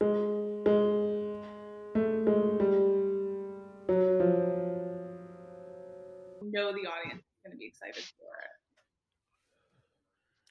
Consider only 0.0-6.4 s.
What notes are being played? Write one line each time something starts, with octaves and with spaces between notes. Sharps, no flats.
G#3
G#3
A3
G#3
G3
F#3
F3